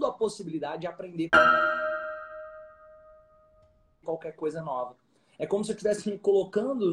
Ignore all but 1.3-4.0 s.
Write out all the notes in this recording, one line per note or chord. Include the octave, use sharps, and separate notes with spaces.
D#5 E6 F6 G6